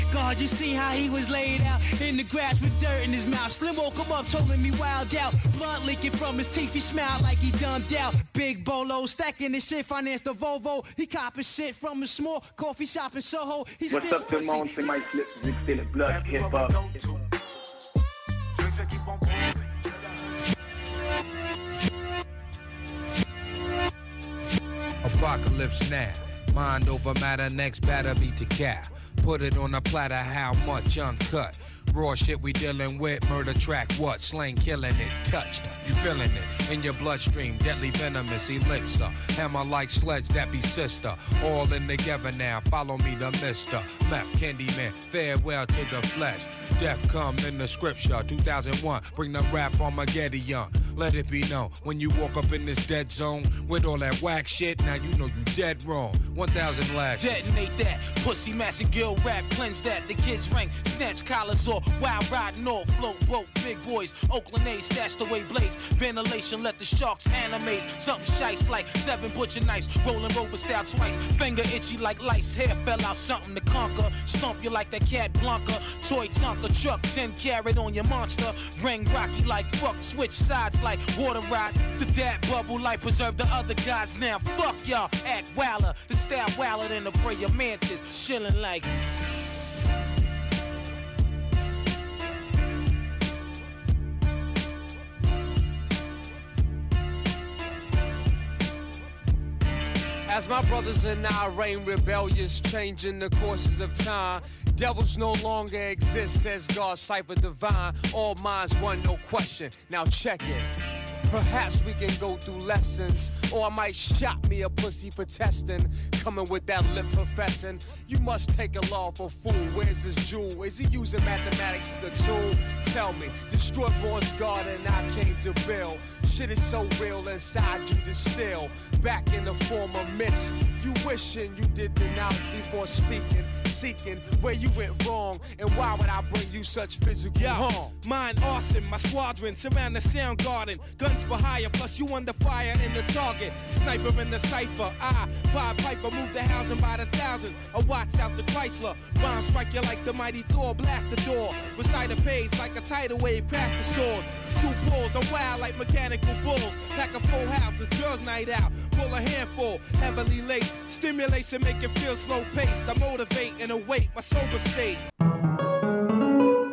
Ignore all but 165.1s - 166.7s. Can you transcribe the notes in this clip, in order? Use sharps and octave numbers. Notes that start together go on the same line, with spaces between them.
E3
D#3
C#5
G#3
A3
C#4
B4